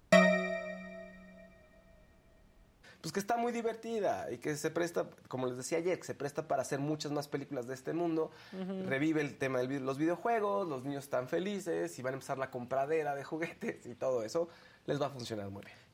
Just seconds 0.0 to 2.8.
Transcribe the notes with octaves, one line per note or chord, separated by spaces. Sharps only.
F#3 D#5 E5 A#6 D7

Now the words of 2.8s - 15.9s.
pues que está muy divertida y que se presta, como les decía ayer, que se presta para hacer muchas más películas de este mundo. Revive el tema de los videojuegos, los niños están felices y van a empezar la compradera de juguetes y todo eso. Les va a funcionar muy bien.